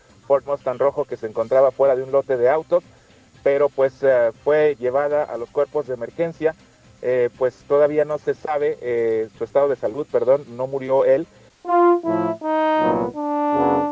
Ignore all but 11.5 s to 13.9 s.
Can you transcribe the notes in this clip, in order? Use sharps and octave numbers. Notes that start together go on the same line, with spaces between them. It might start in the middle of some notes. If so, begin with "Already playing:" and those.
F4
A2 F3 A3 E4
D#4
C2 A#2 F#3 B3
D4
F#2 C#3 F#3 B3